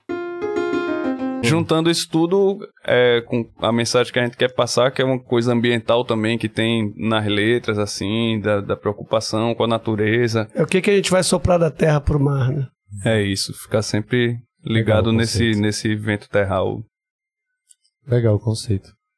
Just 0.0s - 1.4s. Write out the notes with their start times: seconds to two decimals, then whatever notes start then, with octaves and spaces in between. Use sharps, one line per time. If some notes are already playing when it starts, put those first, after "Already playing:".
0.09 F4
0.42 G#4
0.56 F4
0.73 F4
0.87 D#4
1.04 C4
1.19 C4